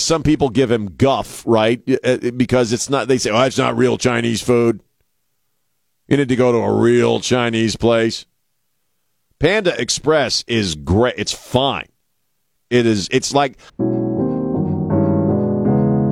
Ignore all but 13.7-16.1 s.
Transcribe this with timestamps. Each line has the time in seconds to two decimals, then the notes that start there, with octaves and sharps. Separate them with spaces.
13.79 B1 B2 G#3 C#4 E4
14.17 D#2 D#3 G3 C4
14.53 G1 F#2 D#3
14.90 G2 D#3 G#3 C#4 E4
15.27 B2 G#3 B3 D4
15.65 E2 C#3 E3 G#3 B3